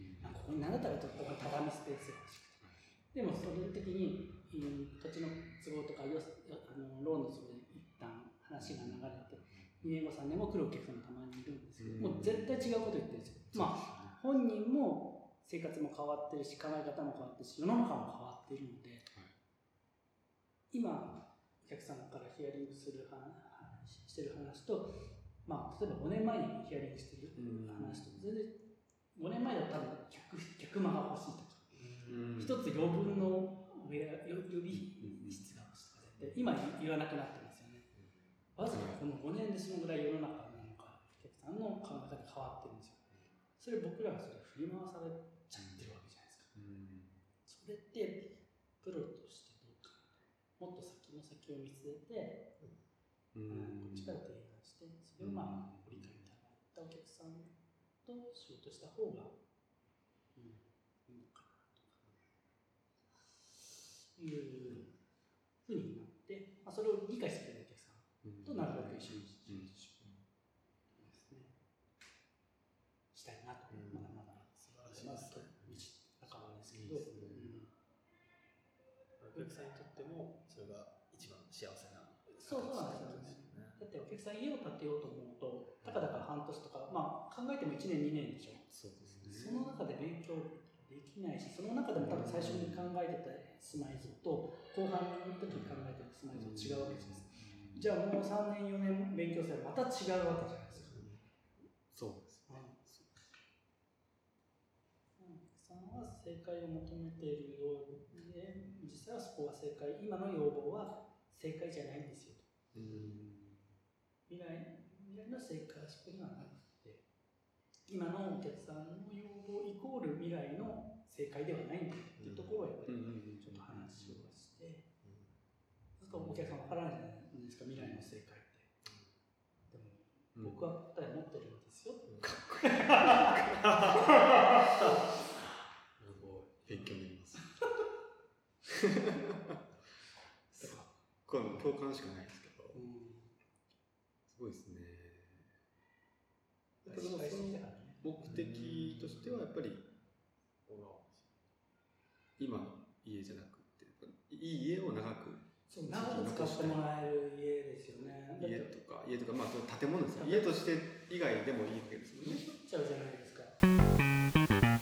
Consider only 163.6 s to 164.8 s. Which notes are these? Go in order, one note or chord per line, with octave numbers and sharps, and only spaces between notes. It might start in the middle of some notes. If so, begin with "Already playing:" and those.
F#3
F#1
C#3
D#3
G2
A#2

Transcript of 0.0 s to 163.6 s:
まあ、ここに何だったらちょっと畳スペースが欲しくて。でもそれ的に、うん土地の都合とかよあのローンの都合で一旦話が流れて 2年後3年後来るお客さんもたまにいるんですけど、もう絶対違うこと言ってるんですよ。まあ本人も生活も変わってるし考え方も変わってるし世の中も変わってい。るので、今お客さんからヒアリングする話してる話と、まあ、例えば5年前にヒアリングしてる 話と全然 5年前だと多分客客間が欲しいとか、一つ余分のウェア予備室が欲しいとか絶対今言わなくなってますよね。わずかこの5年でそのぐらい世の中なのかお客さんの考え方変わってるんですよ。それ僕らがそれ振り回されちゃってるわけじゃないですか。それってプロとしてどうか。もっと先の先を見据えて、うん、こっちから提案してそれをまあご理解いただいたお客さんと仕事した方が、うん、いいのかなとかいうふうになって、まあ、それを理解してくれるお客さんとなるべく一緒に仕事しですね。したいなと、まだまだ素晴らしいです。ね。仲間ですけど、お客さんにとってもそれが一番幸せなそうそうなんですよね。だってお客さん家を建てようと思うと、たかだか半年とか、まあ考えても1年、2年でしょ。そうですその中で勉強できないし、その中でも多分最初に考えてた住まい像と、後半の時に考えてた住まい像違うわけです。じゃあもう3年、4年勉強すればまた違うわ けじゃないですか。そうですうん。お客さんはは正解を求めているようで実際はそこは正解。今の要望は正解じゃないんですよと。うん。未来未来の正解はそこにはなくて今のお客さんの要望イコール未来の正解ではないんだっていうところをやっぱりちょっと話をして、そうするとお客さん分からないじゃないですか未来の正解って。でも僕は答え持ってるんですよ。すごい。勉強になります。これ共感しかないですけど。すごいですねやっぱでもその目的としてはやっぱり今の家じゃなくていい家を長くそう長く使ってもらえる家ですよね。家とか家とかまあ建物ですよ家として以外でもいいわけですよね残っちゃうじゃないですか。